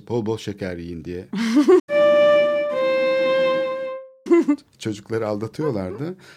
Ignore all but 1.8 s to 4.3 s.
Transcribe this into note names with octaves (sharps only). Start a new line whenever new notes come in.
D5
C5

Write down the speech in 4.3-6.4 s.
Çocukları aldatıyorlardı.